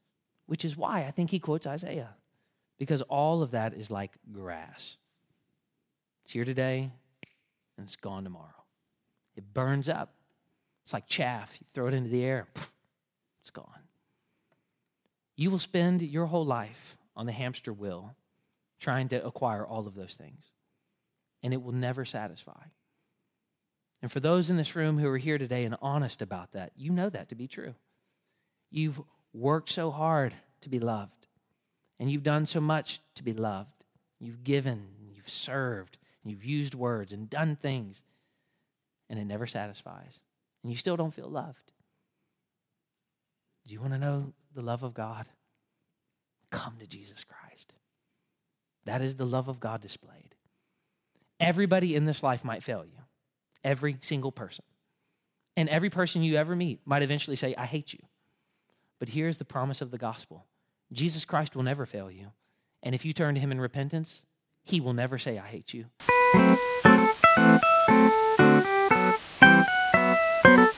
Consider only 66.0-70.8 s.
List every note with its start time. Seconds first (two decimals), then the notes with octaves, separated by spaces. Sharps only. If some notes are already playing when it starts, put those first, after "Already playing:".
66.09 B4
66.34 F#3 A3 C4
66.85 F#3 A3 C4 A4
66.98 A4
67.24 E5
67.37 E3 A3 C4 F#5
67.63 E5
67.88 F#3 A3 C4 A4
68.39 D3 A3 C4 F#4
68.65 G4
68.91 F#3 B3 A4
69.42 E3 G3 C4 G5
69.68 F#5
69.94 F#3 B3 E5
70.45 F#3 B3 C5
70.58 A4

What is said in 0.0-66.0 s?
Which is why I think he quotes Isaiah, because all of that is like grass. It's here today and it's gone tomorrow. It burns up. It's like chaff. You throw it into the air, it's gone. You will spend your whole life on the hamster wheel trying to acquire all of those things. And it will never satisfy. And for those in this room who are here today and honest about that, you know that to be true. You've worked so hard to be loved, and you've done so much to be loved. You've given, you've served, you've used words and done things, and it never satisfies. And you still don't feel loved. Do you want to know the love of God? Come to Jesus Christ. That is the love of God displayed. Everybody in this life might fail you, every single person. And every person you ever meet might eventually say, I hate you. But here's the promise of the gospel Jesus Christ will never fail you. And if you turn to him in repentance, he will never say, I hate you.